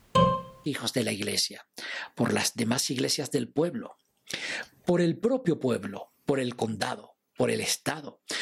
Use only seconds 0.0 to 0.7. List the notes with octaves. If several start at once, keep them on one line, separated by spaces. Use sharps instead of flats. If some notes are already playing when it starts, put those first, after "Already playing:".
C5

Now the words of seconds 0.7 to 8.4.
hijos de la iglesia, por las demás iglesias del pueblo, por el propio pueblo, por el condado, por el Estado,